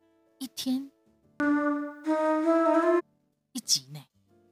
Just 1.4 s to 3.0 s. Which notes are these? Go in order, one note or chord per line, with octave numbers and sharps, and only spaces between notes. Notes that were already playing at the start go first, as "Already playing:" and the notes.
Already playing: D4
D#4
E4
D#4
E4
F4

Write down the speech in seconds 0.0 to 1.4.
一天